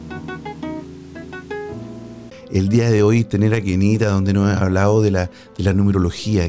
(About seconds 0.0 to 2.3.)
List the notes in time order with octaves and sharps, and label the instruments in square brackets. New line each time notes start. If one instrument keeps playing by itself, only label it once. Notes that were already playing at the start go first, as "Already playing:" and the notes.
Already playing: [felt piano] D#2 C#3 E3 A#3 D#4
[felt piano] D#2 C#3 E3 A#3 D#4 [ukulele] F#4
[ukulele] F#4
G#4
[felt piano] E2 C#3 F#3 [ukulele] D#4
[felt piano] E2 [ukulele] E4
[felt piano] C#3 F#3
[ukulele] F#4
G#4
[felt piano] A#1 A#2 G#3 B3 E4